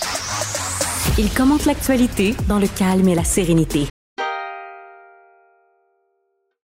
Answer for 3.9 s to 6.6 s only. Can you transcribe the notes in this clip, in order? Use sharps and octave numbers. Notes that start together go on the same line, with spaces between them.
G4 A#4 D#5 F5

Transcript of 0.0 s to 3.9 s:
Il commente l'actualité dans le calme et la sérénité.